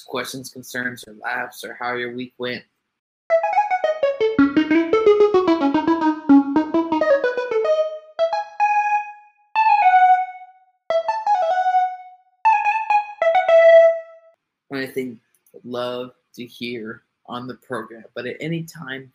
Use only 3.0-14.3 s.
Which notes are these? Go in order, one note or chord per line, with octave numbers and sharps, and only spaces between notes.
E5
G#5
F#5
G#5
F#5
D#5
C#5
A4
C#4
D#4
D#4
E4
A4
G#4
G#4
F#4
E4
C#4
D#4
E4
D#4
C#4
D#4
E4
D#4
D#5
C#5
B4
B4
A4
D#5
E5
G#5
G#5
A5
G#5
F#5
E5
A5
G#5
F#5
E5
F#5
A5
G#5
G#5
A5
G#5
E5
F#5
E5